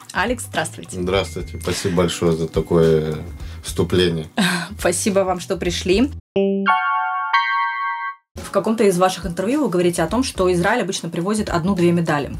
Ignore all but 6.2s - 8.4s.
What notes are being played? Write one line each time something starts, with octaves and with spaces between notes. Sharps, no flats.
G3
F#5 A5 C#6 F6 G6
A#5 C#6 G6 B6 C7